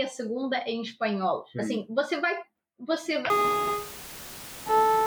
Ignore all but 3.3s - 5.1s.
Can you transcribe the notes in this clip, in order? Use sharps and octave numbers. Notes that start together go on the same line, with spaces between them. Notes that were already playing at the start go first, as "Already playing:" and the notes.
Already playing: G#4
A4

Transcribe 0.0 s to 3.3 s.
a segunda é em espanhol. Sim. Assim, você vai você